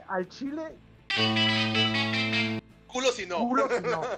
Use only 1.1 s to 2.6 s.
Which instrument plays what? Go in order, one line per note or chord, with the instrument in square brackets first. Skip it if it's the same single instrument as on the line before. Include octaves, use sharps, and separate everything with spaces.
[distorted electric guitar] G4
[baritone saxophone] A2 [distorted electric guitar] F#4
[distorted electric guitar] E4
E4
D#4
[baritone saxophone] A2 [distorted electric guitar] E4
[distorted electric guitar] C#4
C4
A#3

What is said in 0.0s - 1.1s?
al chile,